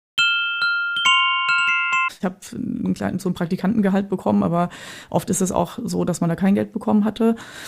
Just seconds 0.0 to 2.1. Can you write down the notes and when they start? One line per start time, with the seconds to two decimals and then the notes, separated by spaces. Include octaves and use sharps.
0.18 F6 E7 G7
0.62 F6
0.96 G7
1.05 C6 C#7 F7
1.49 F6 E7
1.58 F7
1.67 C7 E7
1.92 C6 C7 E7